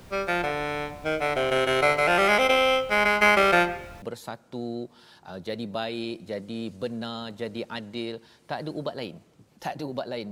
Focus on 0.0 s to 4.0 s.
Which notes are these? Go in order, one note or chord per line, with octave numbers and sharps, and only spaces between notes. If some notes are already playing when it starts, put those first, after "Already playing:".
G3
F3
D3
D#3
D3
C3
C3
C3
D3
D3
F3
G3
G#3
C4
C4
G#3
G#3
G#3
G3
F3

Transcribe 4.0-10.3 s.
bersatu, uh, jadi baik, jadi benar, jadi adil, tak ada ubat lain. Tak ada ubat lain.